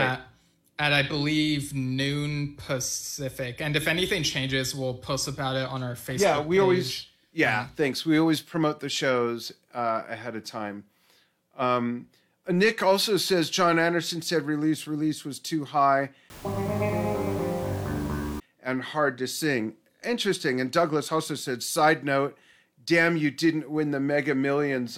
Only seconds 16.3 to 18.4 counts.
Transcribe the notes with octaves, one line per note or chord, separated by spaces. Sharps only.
G#1 G3
G3
G#1 G#3
G#3
F3 G#3
G#3
G2 G3
G3
F3 G3
G1
D2
D2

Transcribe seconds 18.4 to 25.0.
and hard to sing interesting. And Douglas also said, side note, damn, you didn't win the mega millions.